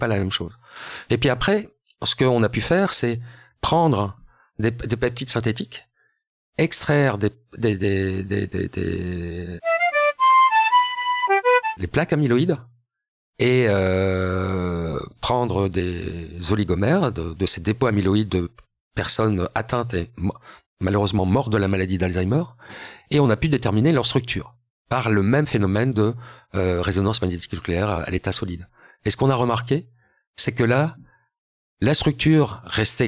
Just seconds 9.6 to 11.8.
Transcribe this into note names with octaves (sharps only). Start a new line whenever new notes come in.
E5
F5
D5
C6
A5
B5
B5
G4
B4
A5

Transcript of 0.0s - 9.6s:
pas la même chose. Et puis après, ce qu'on a pu faire, c'est prendre des, des, peptides synthétiques, extraire des, des, des, des, des